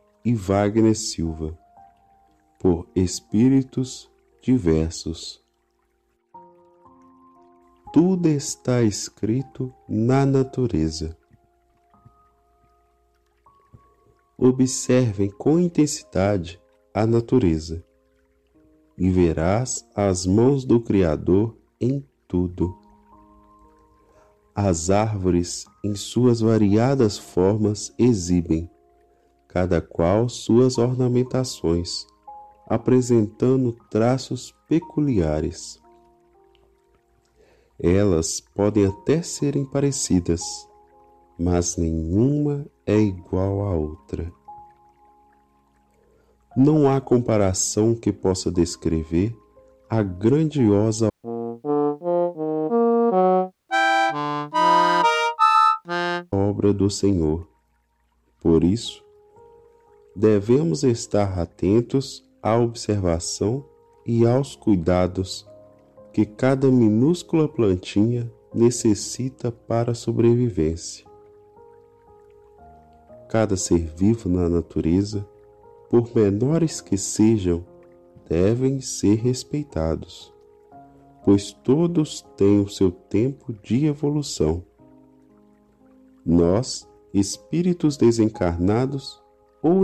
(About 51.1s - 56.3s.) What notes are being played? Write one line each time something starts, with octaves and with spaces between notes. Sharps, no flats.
A#2
D3
F3
D#3
A#3
F#3
E4 G5
D3
F3 D#4 B5
A#4 D#5 A#5
A5 D#6 E6
F3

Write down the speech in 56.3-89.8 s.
obra do Senhor. Por isso, devemos estar atentos à observação e aos cuidados que cada minúscula plantinha necessita para a sobrevivência. Cada ser vivo na natureza, por menores que sejam, devem ser respeitados pois todos têm o seu tempo de evolução. Nós, espíritos desencarnados ou